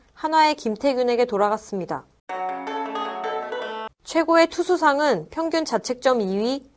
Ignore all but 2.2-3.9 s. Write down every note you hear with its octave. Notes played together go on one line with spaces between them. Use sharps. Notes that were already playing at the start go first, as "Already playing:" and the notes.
F#3
C#3
C#3 A4
A3
G#4
F#3
B2 A4
A3
B4
A3